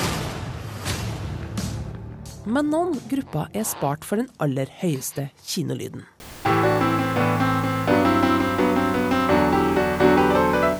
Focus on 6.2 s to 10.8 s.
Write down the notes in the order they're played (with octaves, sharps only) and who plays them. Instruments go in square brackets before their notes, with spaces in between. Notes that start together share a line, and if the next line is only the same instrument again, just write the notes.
[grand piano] A2 E3 E4 G4
D4 F#4
C4 E4
C4
A2 E3 B3 D4
C4
C4
G2 F#3 B3 D4
C4 E4
C4 E4
C4
G2 F#3 B3
C4
B3
C4
E2 D3 F#3 D4 F#4
E4 G4
D4 F#4
E2 D3 F#3 D4 F#4
G4 B4
D5
A4 C5
B4 D5
E5